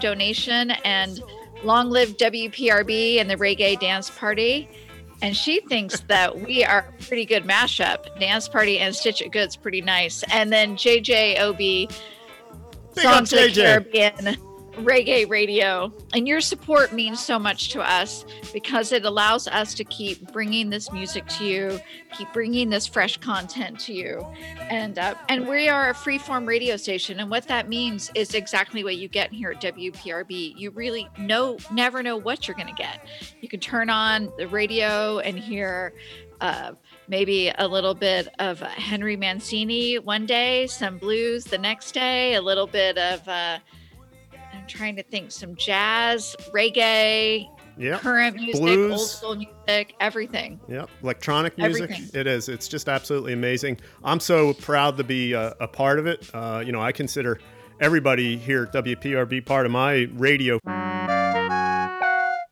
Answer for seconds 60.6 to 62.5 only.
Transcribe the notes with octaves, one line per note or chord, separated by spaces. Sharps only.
G2 F#3
F#2 D5 F5
F#2 A#4
F#4 G#5
F5 F#5